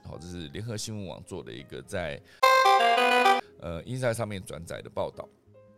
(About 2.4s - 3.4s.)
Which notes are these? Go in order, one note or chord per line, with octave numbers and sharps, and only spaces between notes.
C5
G4
A#3
B3
B3
G4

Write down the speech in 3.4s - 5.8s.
呃 Inside 上面转载的报道。